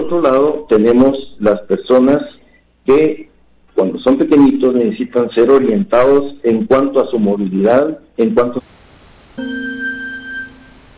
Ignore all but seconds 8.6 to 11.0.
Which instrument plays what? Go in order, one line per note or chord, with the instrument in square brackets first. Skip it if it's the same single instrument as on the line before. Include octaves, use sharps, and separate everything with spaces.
[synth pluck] A#3 C4 A#4 [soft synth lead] G6